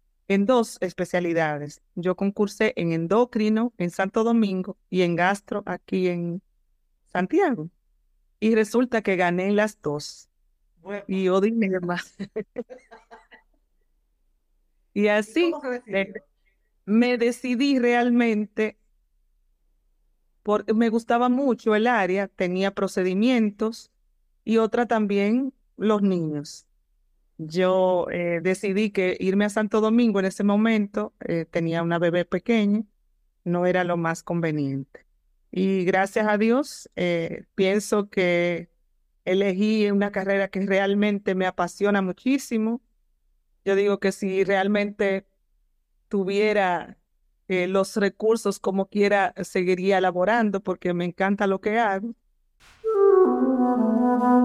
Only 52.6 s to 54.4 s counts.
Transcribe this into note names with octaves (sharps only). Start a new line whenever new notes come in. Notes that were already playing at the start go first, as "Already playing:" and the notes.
A4
G4
F#4
B3
C4
B3
A3
B3
B3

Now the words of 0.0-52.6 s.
en dos especialidades. Yo concursé en endocrino en Santo Domingo y en gastro aquí en Santiago. Y resulta que gané las dos. Y odio más. y así me decidí realmente porque me gustaba mucho el área, tenía procedimientos y otra también los niños. Yo eh, decidí que irme a Santo Domingo en ese momento, eh, tenía una bebé pequeña, no era lo más conveniente. Y gracias a Dios, eh, pienso que elegí una carrera que realmente me apasiona muchísimo. Yo digo que si realmente tuviera eh, los recursos como quiera, seguiría elaborando porque me encanta lo que hago.